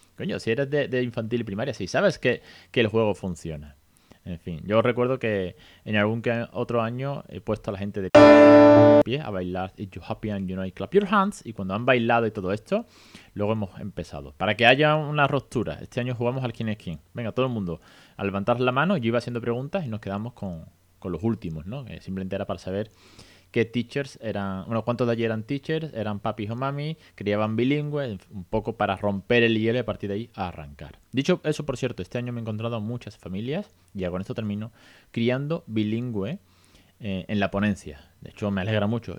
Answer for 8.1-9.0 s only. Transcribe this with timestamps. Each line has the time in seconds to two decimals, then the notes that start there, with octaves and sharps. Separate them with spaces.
8.15 A2 D4
8.76 A2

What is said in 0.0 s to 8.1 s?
Coño, si eres de, infantil y primaria, sí sabes que, que el juego funciona. En fin, yo recuerdo que en algún otro año he puesto a la gente de